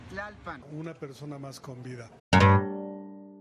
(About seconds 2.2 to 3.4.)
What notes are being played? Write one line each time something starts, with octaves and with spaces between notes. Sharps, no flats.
F#2
G2